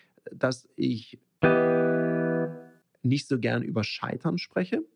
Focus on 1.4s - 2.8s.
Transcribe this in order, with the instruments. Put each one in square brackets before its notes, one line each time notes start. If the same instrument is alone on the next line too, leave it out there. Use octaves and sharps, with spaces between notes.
[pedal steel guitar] E3 B3 G4 D#5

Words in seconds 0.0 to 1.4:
dass ich